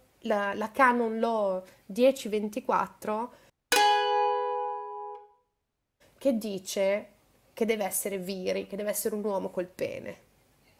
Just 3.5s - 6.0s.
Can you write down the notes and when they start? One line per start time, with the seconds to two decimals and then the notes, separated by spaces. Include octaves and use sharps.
3.72 G#4 B4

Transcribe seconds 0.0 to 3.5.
la, la Canon Law 1024